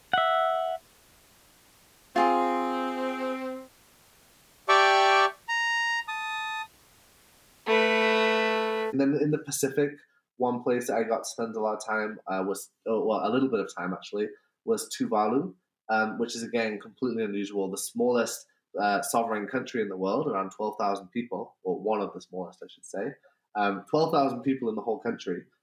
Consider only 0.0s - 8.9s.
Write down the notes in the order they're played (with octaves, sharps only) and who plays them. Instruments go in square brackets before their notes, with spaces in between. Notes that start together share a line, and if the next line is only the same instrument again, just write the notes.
[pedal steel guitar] E5 F#5
[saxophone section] C4 [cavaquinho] F4 G#4 C6
[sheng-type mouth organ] G4 D5 E5 G5 A5 C#6
A#5
A5 D#6
[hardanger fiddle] A3 B4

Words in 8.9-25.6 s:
And then in the Pacific, one place that I got to spend a lot of time uh, was, oh, well, a little bit of time actually, was Tuvalu, um, which is again completely unusual. The smallest uh, sovereign country in the world, around 12,000 people, or one of the smallest, I should say. Um, 12,000 people in the whole country.